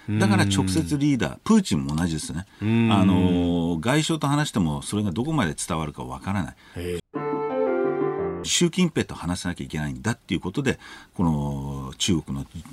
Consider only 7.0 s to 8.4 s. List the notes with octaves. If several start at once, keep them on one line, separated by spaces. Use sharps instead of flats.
D3 A4
D3
C4
F4 G4
D3
D3
F2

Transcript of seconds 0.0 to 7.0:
だから直接リーダー、プーチンも同じですね。あの、外相と話しても、それがどこまで伝わるかわからない。